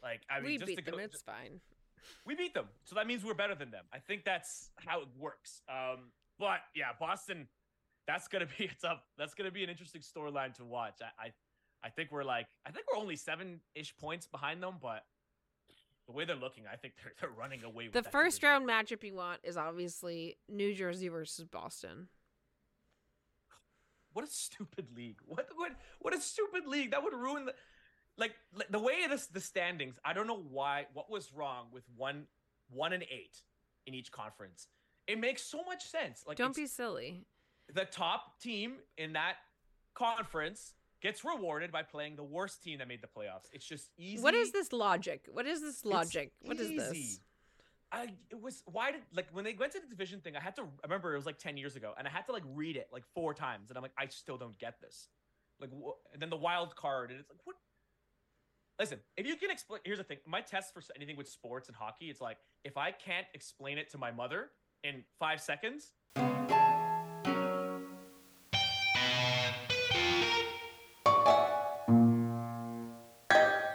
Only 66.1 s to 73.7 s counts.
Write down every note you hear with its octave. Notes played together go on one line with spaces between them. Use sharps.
C#3 G#3 B3
E3 G#4 C5 A5
F#3 C#4 A#4
G5
B4 D#5
B4
F4 G5
A#4 A#5
D5 C#6
D5 E5 F#5 G#5
A#2
G4 D#5 G#6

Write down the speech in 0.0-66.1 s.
Like i mean we just beat to them. go, It's fine. we beat them. So that means we're better than them. I think that's how it works. Um but yeah boston that's gonna be it's up that's gonna be an interesting storyline to watch. I i, I think we're like i think we're only seven-ish points behind them but the way they're looking i think they're, they're running away with it. The first round matchup you want is obviously New Jersey versus Boston. What a stupid league. What what what a stupid league. That would ruin the like like, the way this the standings. I don't know why what was wrong with one one and eight in each conference. It makes so much sense. Like Don't be silly. the top team in that conference gets rewarded by playing the worst team that made the playoffs. It's just easy. What is this logic? What is this It's logic? What is this? easy. I it was why did like when they went to the division thing, I had to I remember it was like 10 years ago and I had to like read it like four times and I'm like I still don't get this. Like wh- and then the wild card and it's like what Listen, if you can explain here's the thing. My test for anything with sports and hockey, it's like if I can't explain it to my mother in 5 seconds